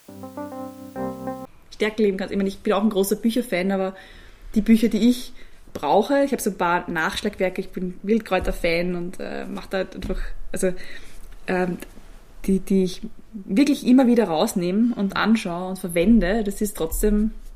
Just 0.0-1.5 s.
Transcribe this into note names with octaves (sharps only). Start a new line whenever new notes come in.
G2 G3 C4 D4
C4
D4
C4
C2 C3 G3 A#3 C4
C4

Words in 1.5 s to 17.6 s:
Stärke leben kannst. Ich meine, ich bin auch ein großer Bücherfan, aber die Bücher, die ich brauche, ich habe so ein paar Nachschlagwerke, ich bin Wildkräuter-Fan und äh, mache da einfach, also ähm, die, die ich wirklich immer wieder rausnehme und anschaue und verwende, das ist trotzdem,